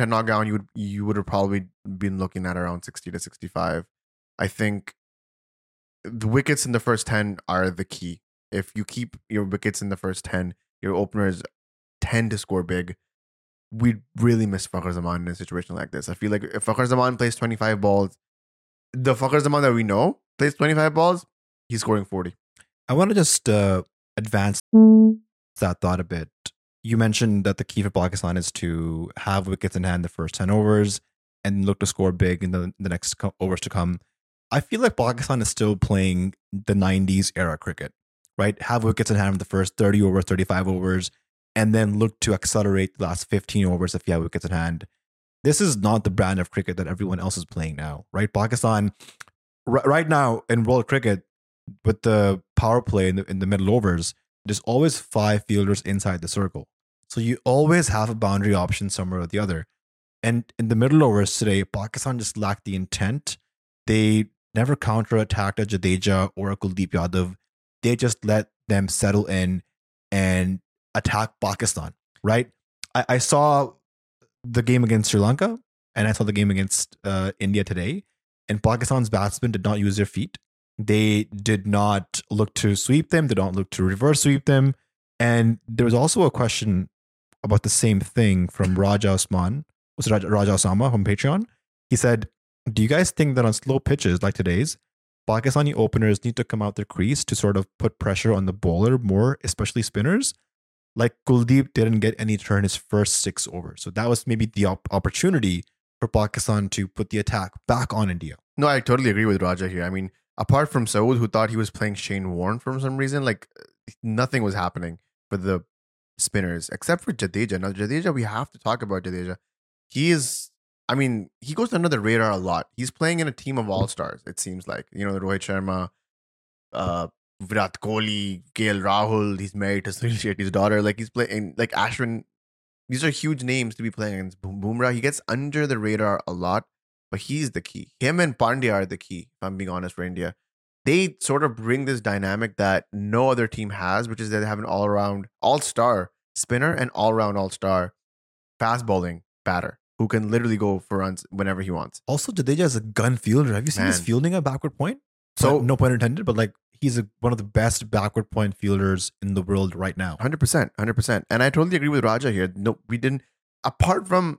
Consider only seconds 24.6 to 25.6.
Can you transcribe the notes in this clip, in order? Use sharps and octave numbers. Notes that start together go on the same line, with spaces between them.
A3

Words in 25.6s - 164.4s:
that thought a bit. You mentioned that the key for Pakistan is to have wickets in hand the first 10 overs and look to score big in the, the next co- overs to come. I feel like Pakistan is still playing the 90s era cricket, right? Have wickets in hand in the first 30 overs, 35 overs, and then look to accelerate the last 15 overs if you have wickets in hand. This is not the brand of cricket that everyone else is playing now, right? Pakistan, r- right now in world cricket, with the power play in the, in the middle overs, there's always five fielders inside the circle. So you always have a boundary option somewhere or the other. And in the middle overs today, Pakistan just lacked the intent. They never counter-attacked a Jadeja or a Kuldeep Yadav. They just let them settle in and attack Pakistan, right? I, I saw the game against Sri Lanka and I saw the game against uh, India today, and Pakistan's batsmen did not use their feet. They did not look to sweep them, they don't look to reverse sweep them. And there was also a question about the same thing from Raja Osman, was Raja, Raja Osama from Patreon. He said, Do you guys think that on slow pitches like today's, Pakistani openers need to come out their crease to sort of put pressure on the bowler more, especially spinners? Like Kuldeep didn't get any turn his first six over. So that was maybe the op- opportunity for Pakistan to put the attack back on India. No, I totally agree with Raja here. I mean, apart from Saud, who thought he was playing Shane Warne for some reason, like nothing was happening for the spinners except for Jadeja. Now, Jadeja, we have to talk about Jadeja. He is, I mean, he goes under the radar a lot. He's playing in a team of all stars, it seems like. You know, the Rohit Sharma, uh, Virat Kohli, KL Rahul. He's married to Sunil Shetty's daughter. Like he's playing, like Ashwin. These are huge names to be playing against Bumrah. He gets under the radar a lot, but he's the key. Him and Pandya are the key, if I'm being honest, for India. They sort of bring this dynamic that no other team has, which is that they have an all around, all star spinner and all round, all star fast bowling batter who can literally go for runs whenever he wants. Also, Jadeja is a gun fielder. Have you seen his fielding at backward point? So- no point intended, but like he's a, one of the best backward point fielders in the world right now. Hundred percent, hundred percent, and I totally agree with Raja here. No, we didn't. Apart from